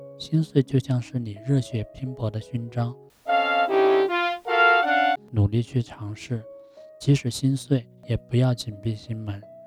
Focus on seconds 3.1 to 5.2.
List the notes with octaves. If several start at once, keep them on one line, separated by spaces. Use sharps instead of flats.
C4 C#4 A4 D#5 F5
D3 C#4 D#4 E4 G4
F4
F4 F#4 A4 A#4 F5
C#4 D4 F5 F#5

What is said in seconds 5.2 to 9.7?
努力去尝试。即使心碎，也不要紧闭心门。